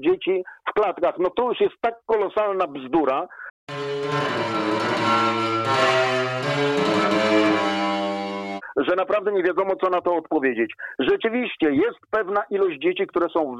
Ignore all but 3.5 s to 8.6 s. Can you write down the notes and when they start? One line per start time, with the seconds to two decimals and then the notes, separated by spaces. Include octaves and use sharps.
3.68 C#3
4.03 D3
4.12 C#3
4.20 B2
4.28 A#2
4.37 A2
4.54 G#2
4.71 A2
4.80 A#2
4.89 B2
4.97 A2
5.65 C3
5.74 B2
6.43 C#3
6.77 G2
6.85 G#2
6.94 G2
7.11 G#2
7.46 G2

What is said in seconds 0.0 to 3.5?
dzieci w klatkach. No to już jest tak kolosalna bzdura,